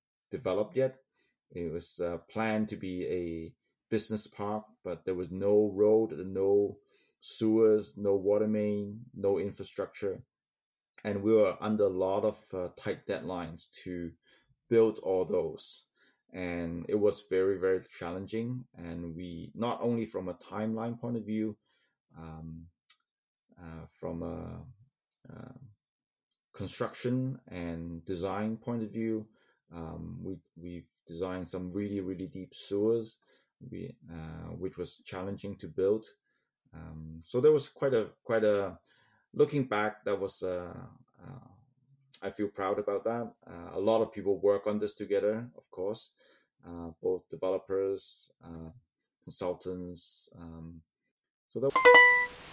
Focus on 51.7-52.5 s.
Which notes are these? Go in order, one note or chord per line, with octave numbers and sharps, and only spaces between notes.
C6
B4
B5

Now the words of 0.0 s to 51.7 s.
developed yet. It was uh, planned to be a business park, but there was no road, no sewers, no water main, no infrastructure, and we were under a lot of uh, tight deadlines to build all those. And it was very very challenging. And we not only from a timeline point of view um, uh, from a uh, construction and design point of view um, we we've designed some really really deep sewers we uh, which was challenging to build um, so there was quite a quite a looking back that was uh, uh, I feel proud about that. Uh, a lot of people work on this together, of course, uh, both developers, uh, consultants. Um, so that